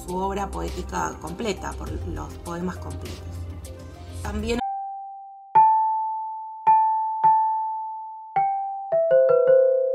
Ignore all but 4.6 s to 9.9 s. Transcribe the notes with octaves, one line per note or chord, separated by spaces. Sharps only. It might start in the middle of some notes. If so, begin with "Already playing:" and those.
Already playing: G5
A5
A5
A5
G5
E5
C5
B4
C5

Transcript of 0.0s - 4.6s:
su obra poética completa, por los poemas completos. También